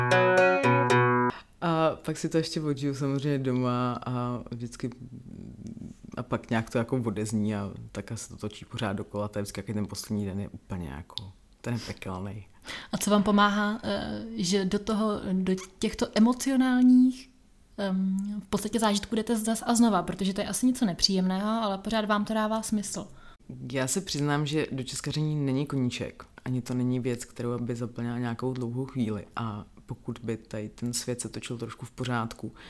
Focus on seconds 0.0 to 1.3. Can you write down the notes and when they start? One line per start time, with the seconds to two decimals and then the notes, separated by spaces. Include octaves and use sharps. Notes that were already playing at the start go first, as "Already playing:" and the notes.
Already playing: B2
0.11 F#3
0.37 C#4
0.64 B2
0.90 B2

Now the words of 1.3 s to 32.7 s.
A pak si to ještě odžiju samozřejmě doma a vždycky a pak nějak to jako odezní a tak se to točí pořád dokola, to je vždycky ten poslední den je úplně jako, ten je pekelný. A co vám pomáhá, eh, že do toho, do těchto emocionálních v podstatě zážitku jdete zas a znova, protože to je asi něco nepříjemného, ale pořád vám to dává smysl. Já se přiznám, že do českaření není koníček. Ani to není věc, kterou by zaplnila nějakou dlouhou chvíli. A pokud by tady ten svět se točil trošku v pořádku,